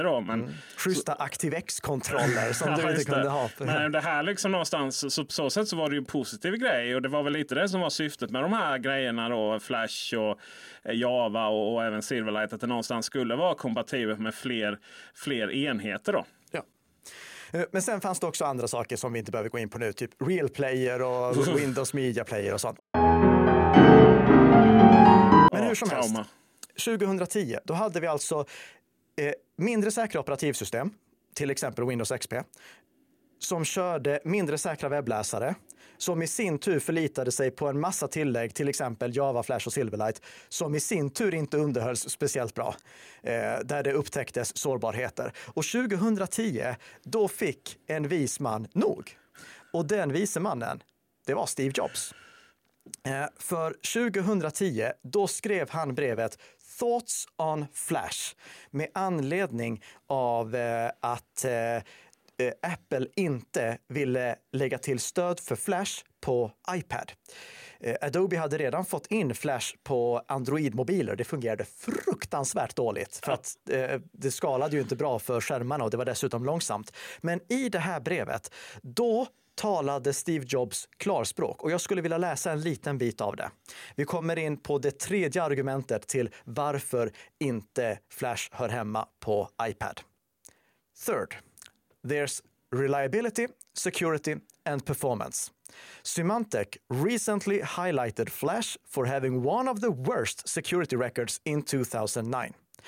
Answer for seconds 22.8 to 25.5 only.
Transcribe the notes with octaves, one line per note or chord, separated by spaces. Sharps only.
E2 G#5
B2 F#3
E2 G5
C3 D#3 F#3 A3 F#5
C2
C3 D#3 G3 A#3
A2 F5
G5
F#5
F#3 A#3 G5
G#5
G2 A#5
D#3 B5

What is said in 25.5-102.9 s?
Men ja, hur som trauma. helst. 2010, då hade vi alltså Eh, mindre säkra operativsystem, till exempel Windows XP, som körde mindre säkra webbläsare, som i sin tur förlitade sig på en massa tillägg, till exempel Java, Flash och Silverlight, som i sin tur inte underhölls speciellt bra, eh, där det upptäcktes sårbarheter. Och 2010, då fick en vis man nog. Och den vise mannen, det var Steve Jobs. Eh, för 2010, då skrev han brevet Thoughts on Flash med anledning av eh, att eh, Apple inte ville lägga till stöd för Flash på iPad. Adobe hade redan fått in Flash på Android-mobiler. Det fungerade fruktansvärt dåligt för att det skalade ju inte bra för skärmarna och det var dessutom långsamt. Men i det här brevet, då talade Steve Jobs klarspråk och jag skulle vilja läsa en liten bit av det. Vi kommer in på det tredje argumentet till varför inte Flash hör hemma på iPad. Third, there's reliability, security and performance. Symantec recently highlighted Flash for having one of the worst security records in 2009.